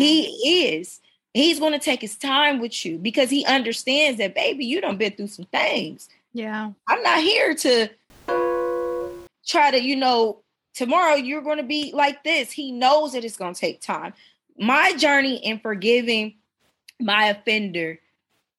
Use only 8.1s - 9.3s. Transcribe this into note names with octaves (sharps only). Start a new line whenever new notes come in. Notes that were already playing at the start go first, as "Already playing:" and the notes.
F4 B4 C#5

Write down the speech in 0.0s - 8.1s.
He is. He's going to take his time with you because he understands that, baby, you done been through some things. Yeah. I'm not here to